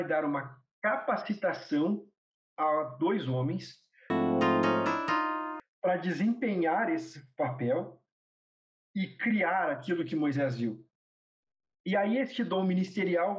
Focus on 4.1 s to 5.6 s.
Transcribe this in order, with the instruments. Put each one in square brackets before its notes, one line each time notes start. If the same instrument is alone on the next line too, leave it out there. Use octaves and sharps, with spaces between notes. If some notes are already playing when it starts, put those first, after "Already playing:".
Already playing: [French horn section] G#2 F3 A3 C4 [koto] D4 E4 F#4
[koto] D#4 F4
C#4 D#4
D4 E4
D#4 F4